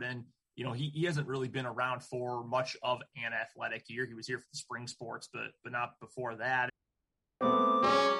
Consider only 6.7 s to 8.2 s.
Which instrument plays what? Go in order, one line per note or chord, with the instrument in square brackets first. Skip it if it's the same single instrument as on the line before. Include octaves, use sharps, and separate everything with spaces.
[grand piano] A3 B3 C4 [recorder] D6
[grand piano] F#3 G#3 D5 [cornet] C#4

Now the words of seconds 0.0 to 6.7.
And you know, he, he hasn't really been around for much of an athletic year. He was here for the spring sports, but but not before that.